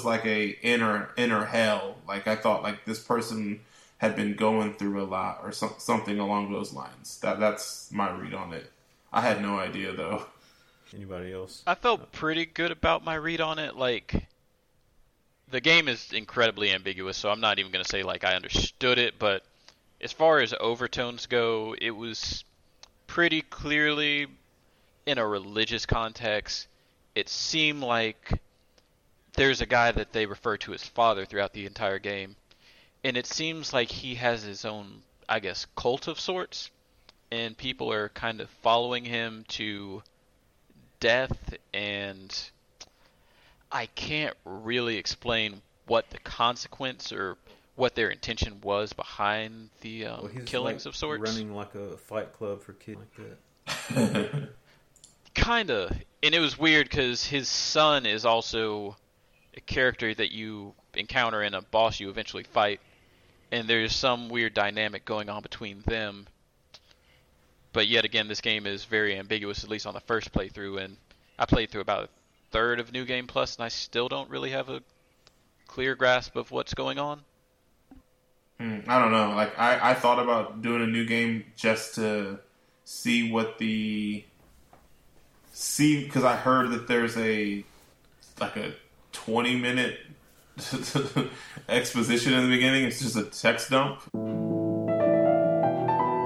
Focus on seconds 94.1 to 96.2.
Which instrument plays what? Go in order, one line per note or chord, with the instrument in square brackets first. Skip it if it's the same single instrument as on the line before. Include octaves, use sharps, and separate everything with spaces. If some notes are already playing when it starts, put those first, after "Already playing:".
[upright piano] A2
E3
A2
E3
A2 E5
D5
E3
E5
A2 F5
E3
B2 G5
B2
A5
B2 B5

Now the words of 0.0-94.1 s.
like a inner inner hell. Like I thought like this person had been going through a lot or some, something along those lines. That that's my read on it. I had no idea though. anybody else. I felt pretty good about my read on it. Like, the game is incredibly ambiguous, so I'm not even going to say, like, I understood it, but as far as overtones go, it was pretty clearly in a religious context. It seemed like there's a guy that they refer to as father throughout the entire game, and it seems like he has his own, I guess, cult of sorts, and people are kind of following him to death and I can't really explain what the consequence or what their intention was behind the um, Well, killings like of sorts. running like a fight club for kids like that. Kinda, and it was weird because his son is also a character that you encounter and a boss you eventually fight, and there's some weird dynamic going on between them. But yet again, this game is very ambiguous, at least on the first playthrough, and I played through about a third of New Game Plus, and I still don't really have a clear grasp of what's going on. Hmm, I don't know. Like I, I thought about doing a new game just to see what the see because I heard that there's a like a 20 minute exposition in the beginning. It's just a text dump,